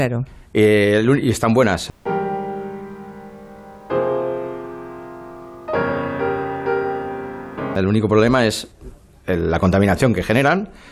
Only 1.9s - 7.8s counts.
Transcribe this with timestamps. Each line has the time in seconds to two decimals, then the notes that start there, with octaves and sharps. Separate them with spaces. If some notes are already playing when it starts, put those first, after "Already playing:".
2.05 G#2 D#3 G3 G4 A#4
3.90 C3 F3 A#3 G#4 C5
5.68 D#5
5.73 G1 F2 C#3 A#4 C#5
6.19 G4 A#4
6.66 G4 A#4
7.58 C3 D#3 G#3 C#4